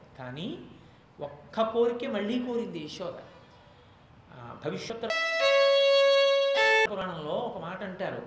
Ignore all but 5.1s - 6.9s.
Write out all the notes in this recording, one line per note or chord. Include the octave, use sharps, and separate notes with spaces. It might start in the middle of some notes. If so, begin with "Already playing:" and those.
Already playing: E5
C#5
A4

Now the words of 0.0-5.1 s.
కానీ ఒక్క కోరిక మళ్ళీ కోరింది యశోద. భవిష్యోత్తర